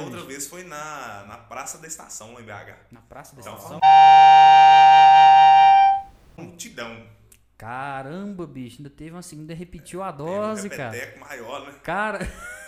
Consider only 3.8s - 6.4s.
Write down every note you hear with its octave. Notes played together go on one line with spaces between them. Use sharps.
G5 A#5